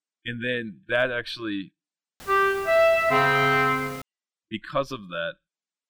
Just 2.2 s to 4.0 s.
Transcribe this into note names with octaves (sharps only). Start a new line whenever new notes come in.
G4
E5
C#3 C4